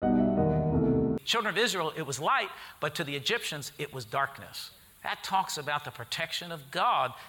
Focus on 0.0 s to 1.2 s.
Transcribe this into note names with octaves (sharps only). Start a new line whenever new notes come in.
B1 B2 G3 D#4 D#5 F#5
E5
E1 D#2 D#3 D#5 F#5
C2 B2 A3